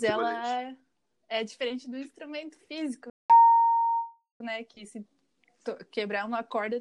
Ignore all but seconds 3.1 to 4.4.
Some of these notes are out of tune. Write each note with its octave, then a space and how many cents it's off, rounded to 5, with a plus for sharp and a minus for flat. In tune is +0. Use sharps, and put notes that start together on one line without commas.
A#5 -15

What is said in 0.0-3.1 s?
é ela é, é, diferente do instrumento físico,